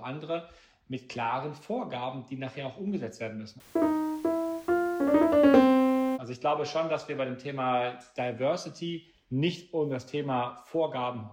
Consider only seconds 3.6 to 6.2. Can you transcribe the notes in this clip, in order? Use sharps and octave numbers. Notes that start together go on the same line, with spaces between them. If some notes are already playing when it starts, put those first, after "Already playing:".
E4
D#4
E4
F4
C#4
D4
D#4
E4
D4
C#4
C4